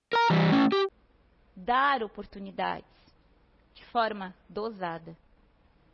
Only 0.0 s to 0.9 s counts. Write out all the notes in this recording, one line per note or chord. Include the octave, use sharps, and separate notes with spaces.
A#4 A#5
E3 G3
A3 C#4
G4